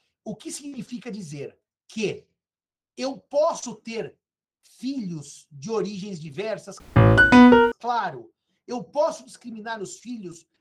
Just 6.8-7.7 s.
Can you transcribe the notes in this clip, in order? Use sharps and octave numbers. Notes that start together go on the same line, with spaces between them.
A1
F#6
B3
A#4